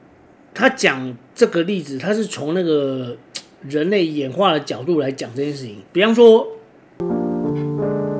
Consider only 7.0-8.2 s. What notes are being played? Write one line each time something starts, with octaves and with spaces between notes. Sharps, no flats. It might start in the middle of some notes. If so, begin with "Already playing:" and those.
Already playing: F3 G4
A#3 D4
D3
G#3 D4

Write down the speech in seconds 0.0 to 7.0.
他讲这个例子，他是从那个人类演化的角度来讲这件事情。比方说，